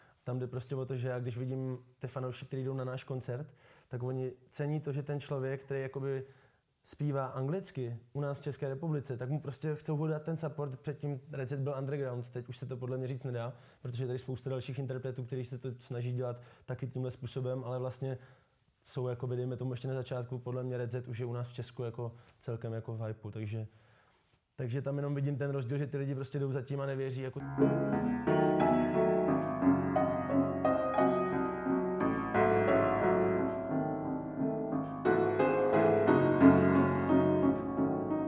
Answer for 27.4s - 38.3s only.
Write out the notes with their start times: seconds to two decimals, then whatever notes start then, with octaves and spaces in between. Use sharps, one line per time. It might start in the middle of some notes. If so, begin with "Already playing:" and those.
Already playing: C#2
27.58 C#3 E3 G#3
27.92 E2
28.27 D#3 F#3 A3
28.60 E2 E5 G#5
28.94 D#3 F#3 A3
29.28 G#1
29.62 F#2 C#3
29.96 G#1 D#5 F#5
30.30 F#2 C#3 C#5 E5
30.64 C2 C5 D#5
30.94 G#5
30.98 C3 F#3 D#5 F#5
31.32 C2
31.66 C3 F#3
32.00 A1
32.34 G#2 F#3 A3
32.67 A1 C#5 E5
33.02 G#2 F#3 A3
33.36 C2
33.69 C3 D#3 A3
34.04 C2
34.37 C3 D#3 A3
34.72 G#1
35.05 G#2 E3 A3 F#4 A4
35.39 G#1 G#4 C5
35.73 G#2 E3 A3 E4 G#4
36.07 F#1 D#4 F#4
36.41 F#2 C#3 F#3 A3
36.75 F#1 C#4
37.09 F#2 C#3 F#3 A3 D#4
37.43 A1 C#4
37.77 G#2 D#3 F#3 A3 C#4
38.11 D#4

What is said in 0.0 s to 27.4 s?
Tam jde prostě o to, že já když vidím ty fanoušky, kteří jdou na náš koncert, tak oni cení to, že ten člověk, který jakoby zpívá anglicky u nás v České republice, tak mu prostě chcou ho dát ten support. Předtím recept byl underground, teď už se to podle mě říct nedá, protože tady spousta dalších interpretů, kteří se to snaží dělat taky tímhle způsobem, ale vlastně jsou, jako dejme tomu ještě na začátku, podle mě Red už je u nás v Česku jako celkem jako v hypeu, takže takže tam jenom vidím ten rozdíl, že ty lidi prostě jdou zatím a nevěří, jako